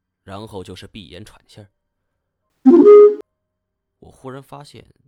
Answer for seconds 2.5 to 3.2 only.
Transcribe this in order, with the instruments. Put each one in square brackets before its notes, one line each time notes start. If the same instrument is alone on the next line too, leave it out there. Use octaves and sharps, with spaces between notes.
[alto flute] C4
F4
D4
G#4